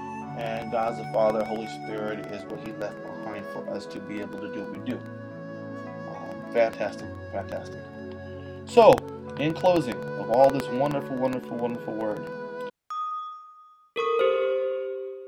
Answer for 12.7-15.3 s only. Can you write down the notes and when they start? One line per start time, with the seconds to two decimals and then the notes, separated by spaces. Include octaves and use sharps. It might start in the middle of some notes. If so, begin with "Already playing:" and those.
12.90 D#6
13.96 A4 A#4 C#6 D#6
14.19 G4 C5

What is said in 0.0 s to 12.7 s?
And God the Father, Holy Spirit is what He left behind for us to be able to do what we do. Um, fantastic, fantastic. So, in closing, of all this wonderful, wonderful, wonderful word,